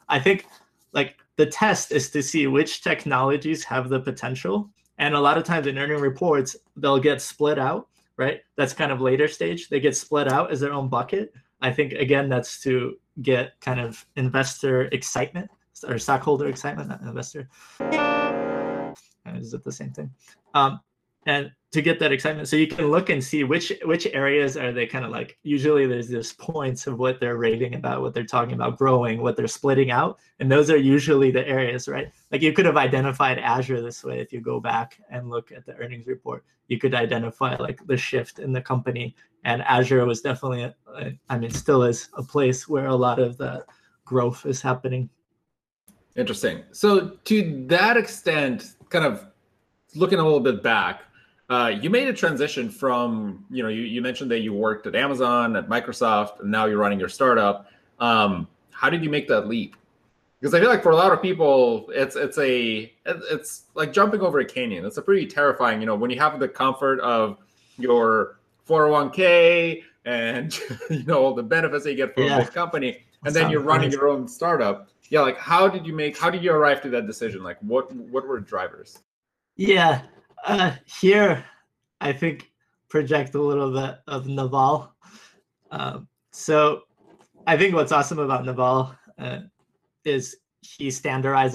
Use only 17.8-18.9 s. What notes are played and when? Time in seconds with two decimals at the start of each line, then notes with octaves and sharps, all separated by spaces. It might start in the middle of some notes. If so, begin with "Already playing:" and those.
Already playing: D#2 C#3 F3 A#3
17.90 D#4
17.95 D4